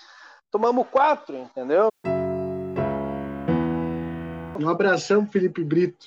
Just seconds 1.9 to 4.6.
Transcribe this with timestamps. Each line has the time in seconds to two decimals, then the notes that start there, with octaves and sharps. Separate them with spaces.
2.04 F#2 C#3 F#3 E5
2.76 C#2 C#3 G#3 C#4 E5
3.48 E2 E3 B3